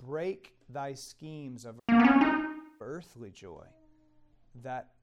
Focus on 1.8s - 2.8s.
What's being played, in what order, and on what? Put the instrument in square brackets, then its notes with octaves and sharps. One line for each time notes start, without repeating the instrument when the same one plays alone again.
[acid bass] A#3
B3
C#4
D#4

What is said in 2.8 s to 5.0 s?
earthly joy, that